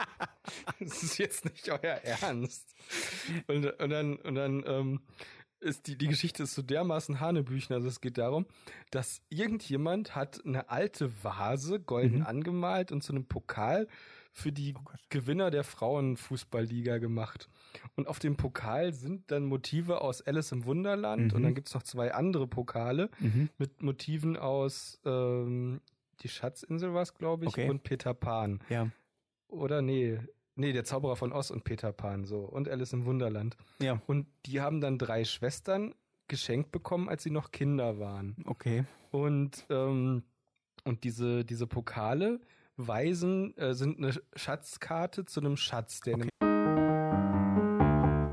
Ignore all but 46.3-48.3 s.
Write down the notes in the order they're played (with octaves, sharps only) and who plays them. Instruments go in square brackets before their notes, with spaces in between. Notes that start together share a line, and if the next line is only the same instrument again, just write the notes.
[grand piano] G#3 D#4
D#3
D#4
D#3
G2
G2
G#3
D2
D2